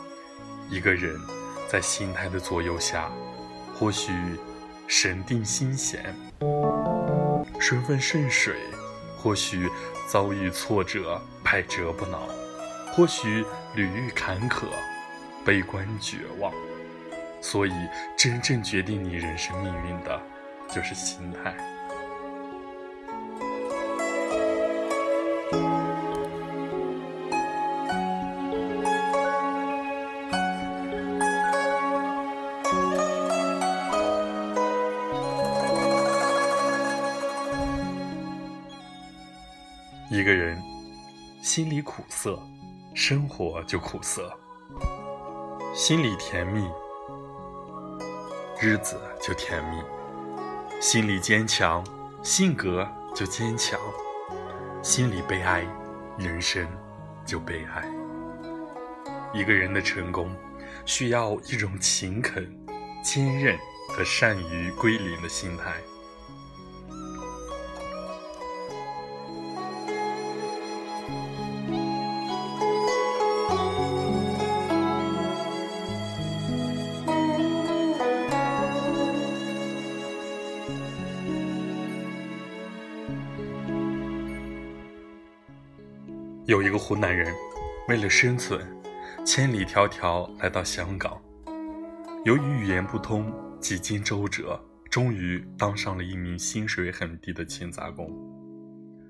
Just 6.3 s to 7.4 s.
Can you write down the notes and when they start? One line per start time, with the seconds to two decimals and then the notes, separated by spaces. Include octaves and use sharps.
6.41 D3
6.63 A3
6.86 F3
7.08 D3